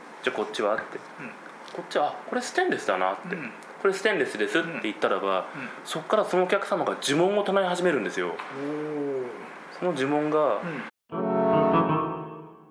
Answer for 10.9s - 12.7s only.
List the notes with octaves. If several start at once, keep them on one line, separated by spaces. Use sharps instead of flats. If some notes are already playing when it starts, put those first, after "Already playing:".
C#3 E3 F#3 A3
D#3
E3
D#3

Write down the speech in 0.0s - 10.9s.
じゃあこっちは？って、こっちはあこれステンレスだなって、うん。これステンレスですって言ったらば、そこからそのお客様が呪文を唱え始めるんですよ。その呪文が「ん。